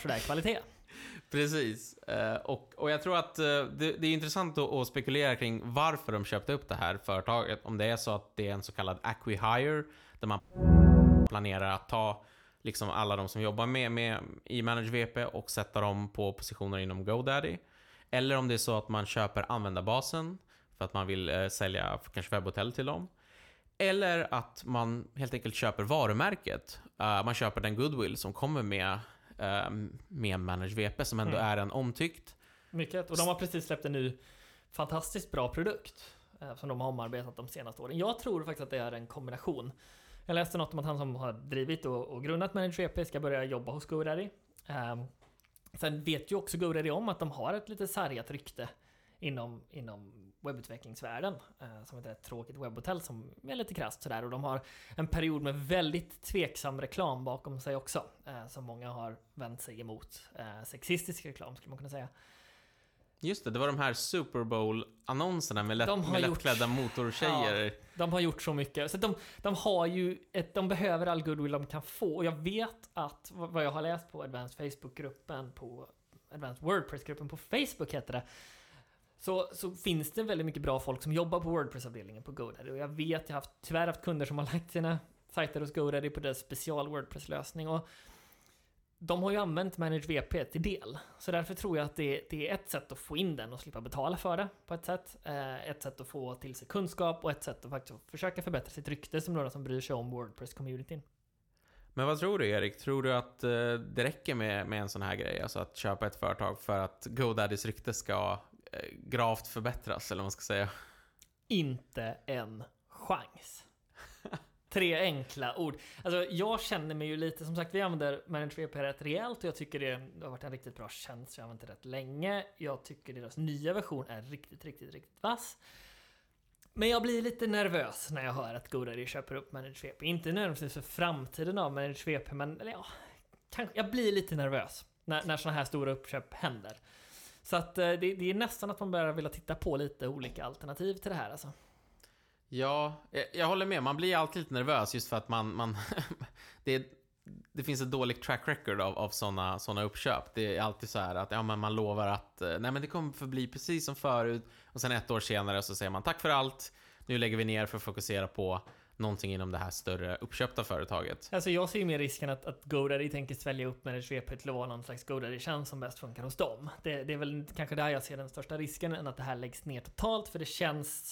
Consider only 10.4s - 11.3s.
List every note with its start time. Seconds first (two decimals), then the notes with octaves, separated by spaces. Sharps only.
10.55 B1 E2 F#3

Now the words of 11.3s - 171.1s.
planerar att ta liksom alla de som jobbar med, med i Manage VP och sätta dem på positioner inom GoDaddy. Eller om det är så att man köper användarbasen för att man vill eh, sälja kanske webbhotell till dem. Eller att man helt enkelt köper varumärket. Eh, man köper den goodwill som kommer med, eh, med Manage VP som ändå Mm. är en omtyckt. Mycket. Och de har precis släppt en ny fantastiskt bra produkt. eh, Som de har omarbetat de senaste åren. Jag tror faktiskt att det är en kombination. Jag läste något om att han som har drivit och, och grundat Manage EP ska börja jobba hos GoDaddy. Um, ehm, sen vet ju också GoDaddy om att de har ett lite sargat rykte inom, inom webbutvecklingsvärlden. eh, som heter ett tråkigt webbhotell som är lite krasst sådär. Och de har en period med väldigt tveksam reklam bakom sig också. eh, som många har vänt sig emot. Eh, sexistisk reklam skulle man kunna säga. Just det, det var de här Super Bowl-annonserna med, lätt, De har med gjort- lättklädda motortjejer. De har gjort så mycket. Så de, de har ju ett, de behöver all goodwill de kan få. Och jag vet att, vad vad jag har läst på Advanced Facebook-gruppen, på Advanced Wordpress-gruppen på Facebook heter det. Så, så finns det väldigt mycket bra folk som jobbar på Wordpress-avdelningen på GoDaddy. Och jag vet, jag har haft, tyvärr haft kunder som har lagt sina sajter hos GoDaddy på deras special Wordpress-lösning. Och de har ju använt Manage VP till del. Så därför tror jag att det, det är ett sätt att få in den och slippa betala för det på ett sätt. Eh, ett sätt att få till sig kunskap och ett sätt att faktiskt försöka förbättra sitt rykte som några som bryr sig om Wordpress-communityn. Men vad tror du Erik? Tror du att eh, det räcker med, med en sån här grej? Alltså att köpa ett företag för att GoDaddys rykte ska eh, gravt förbättras, eller vad man ska säga? Inte en chans. Tre enkla ord. Alltså jag känner mig ju lite, som sagt vi använder Manage VP rätt rejält och jag tycker det har varit en riktigt bra tjänst. Jag har använt det rätt länge. Jag tycker deras nya version är riktigt, riktigt, riktigt vass. Men jag blir lite nervös när jag hör att GoDaddy köper upp Manage VP. Inte nödvändigtvis för framtiden av Manage VP, men eller ja, kanske, jag blir lite nervös när, när sådana här stora uppköp händer. Så att eh, det, det är nästan att man börjar vilja titta på lite olika alternativ till det här alltså. Ja, jag, jag håller med. Man blir alltid lite nervös just för att man... man det, det finns ett dåligt track record av, av sådana såna uppköp. Det är alltid så här att ja, men man lovar att eh, nej, men det kommer förbli precis som förut och sen ett år senare så säger man tack för allt. Nu lägger vi ner för att fokusera på någonting inom det här större uppköpta företaget. Alltså jag ser ju mer risken att, att GoDaddy tänker svälja upp Manage VP till att vara någon slags GoDaddy-tjänst som bäst funkar hos dem. Det, det är väl kanske där jag ser den största risken än att det här läggs ner totalt, för det känns